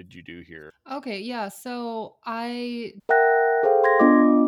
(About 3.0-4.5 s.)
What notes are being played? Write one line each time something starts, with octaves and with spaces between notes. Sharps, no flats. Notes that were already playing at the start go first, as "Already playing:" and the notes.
A#4 E5 F#5 G5 F#6 A#6
G#4 A4 C5 F5 G5
C6 G#6 A#6
B3 D4 F4 D#5 D6